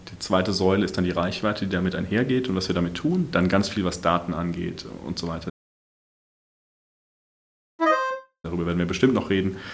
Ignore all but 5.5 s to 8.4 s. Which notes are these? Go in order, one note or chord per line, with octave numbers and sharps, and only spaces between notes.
E4
D#5
C5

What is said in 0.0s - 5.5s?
Die zweite Säule ist dann die Reichweite, die damit einhergeht und was wir damit tun. Dann ganz viel, was Daten angeht und so weiter.